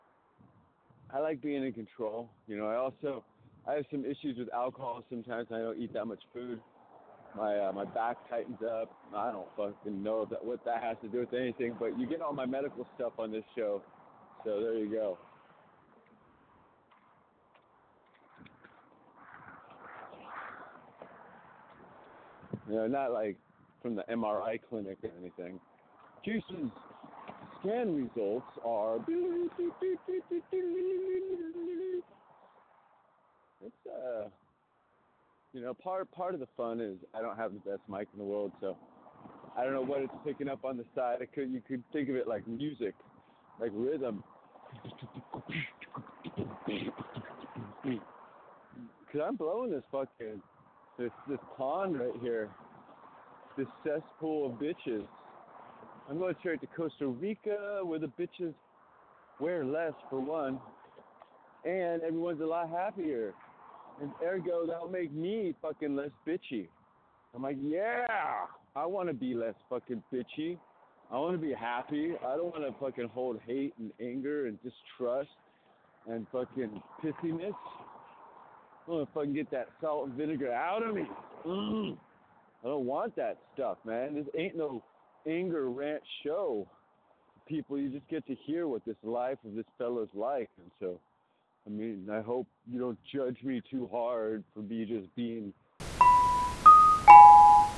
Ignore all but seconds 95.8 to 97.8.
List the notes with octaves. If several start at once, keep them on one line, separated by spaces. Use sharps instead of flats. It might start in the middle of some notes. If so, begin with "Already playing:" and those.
B5
D#6
G#5 B5